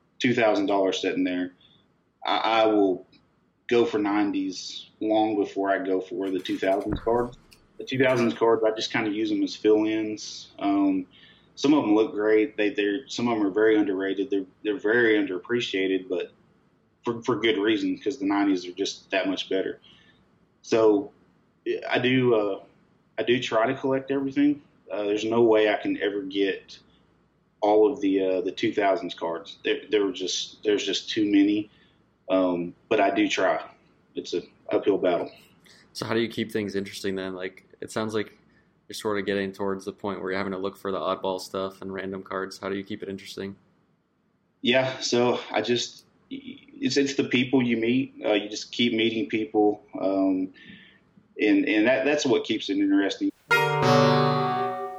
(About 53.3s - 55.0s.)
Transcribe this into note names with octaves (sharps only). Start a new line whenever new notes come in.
D3 G4 A#4 F6 C7 D#7
B2 F#3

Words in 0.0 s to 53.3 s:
two thousand dollars sitting there, I, I will go for 90s long before I go for the 2000s cards the 2000s cards, I just kind of use them as fill-ins. Um, some of them look great. They, they're some of them are very underrated. They're they're very underappreciated, but for for good reason because the 90s are just that much better. So I do uh, I do try to collect everything. Uh, there's no way I can ever get all of the uh, the 2000s cards. There, there were just there's just too many. Um, but I do try. It's an uphill battle. So how do you keep things interesting then? Like it sounds like you're sort of getting towards the point where you're having to look for the oddball stuff and random cards. How do you keep it interesting? Yeah, so I just it's it's the people you meet. Uh, you just keep meeting people, um, and and that that's what keeps it interesting.